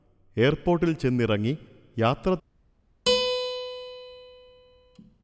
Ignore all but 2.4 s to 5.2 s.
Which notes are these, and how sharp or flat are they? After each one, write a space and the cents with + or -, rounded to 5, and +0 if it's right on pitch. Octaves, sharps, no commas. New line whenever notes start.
B4 +25